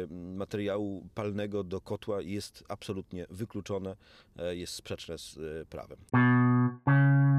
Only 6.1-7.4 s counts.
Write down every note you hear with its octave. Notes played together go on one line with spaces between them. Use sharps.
B2
C#3